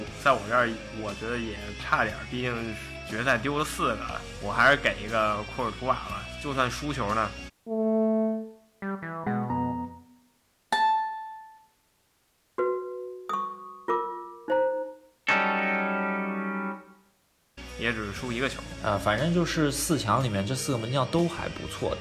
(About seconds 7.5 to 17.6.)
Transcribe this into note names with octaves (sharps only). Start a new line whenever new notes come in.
A3
G3
E3
B2 G#3 F#5
F2 B3 A#5
A5
F#4 B4
C#6 D#6
F4 A#4 D6
D#4 C5 A#5
F#3 G3 C#4 D#4 A4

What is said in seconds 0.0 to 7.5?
在我这儿我觉得也差点，毕竟决赛丢了四个，我还是给一个库尔图瓦吧。就算输球呢。